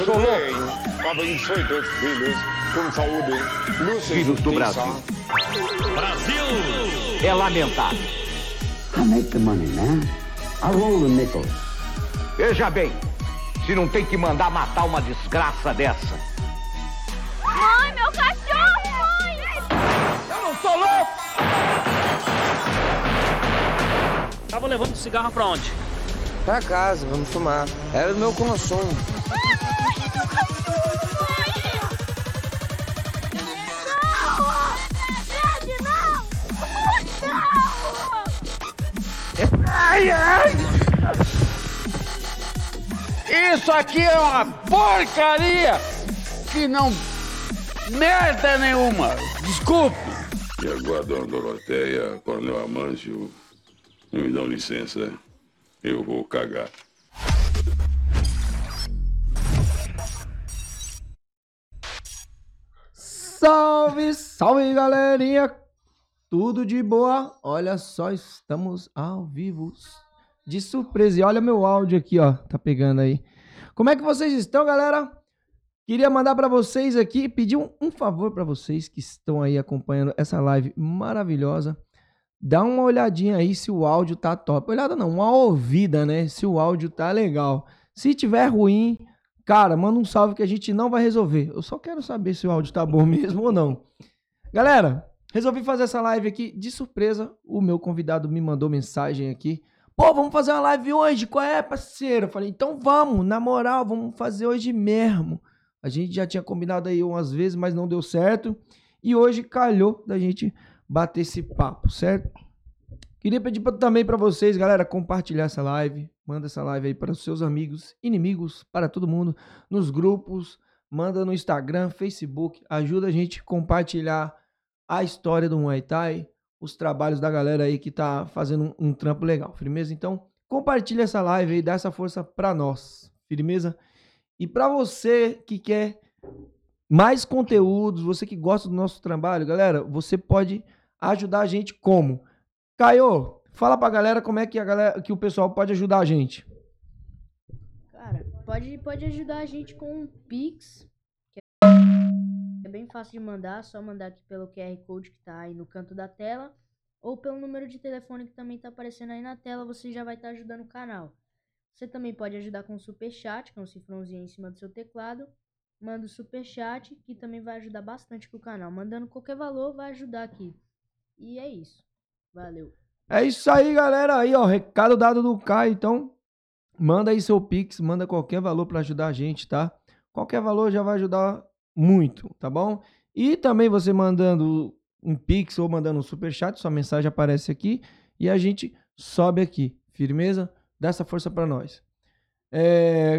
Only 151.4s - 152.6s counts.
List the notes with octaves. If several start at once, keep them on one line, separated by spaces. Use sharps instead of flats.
G3 D#5